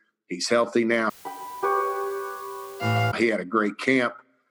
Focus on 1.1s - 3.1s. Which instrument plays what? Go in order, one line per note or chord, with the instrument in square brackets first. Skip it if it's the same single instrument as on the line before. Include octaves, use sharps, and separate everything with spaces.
[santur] G5 B5
G4 B4 C#5
[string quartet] A2 E3 F5